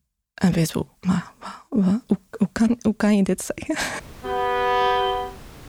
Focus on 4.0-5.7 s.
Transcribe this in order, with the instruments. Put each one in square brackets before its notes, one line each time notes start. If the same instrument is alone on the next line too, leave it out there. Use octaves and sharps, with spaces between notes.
[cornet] B3 [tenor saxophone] G4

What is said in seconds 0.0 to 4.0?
En wij zo, maar wa- wa- hoe, hoe, kan, hoe kan je dit zeggen?